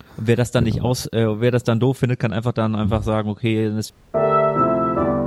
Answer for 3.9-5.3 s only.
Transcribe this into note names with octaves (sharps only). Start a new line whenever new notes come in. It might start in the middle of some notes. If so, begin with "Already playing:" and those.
D3 A3 D4 G4 A#4 E5
D2 C3 F3 C4 E4
E2 D3 G3 D4 D5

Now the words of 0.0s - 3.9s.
Und wer das dann nicht Genau. aus, äh, wer das dann doof findet, kann einfach dann einfach sagen, okay, dann ist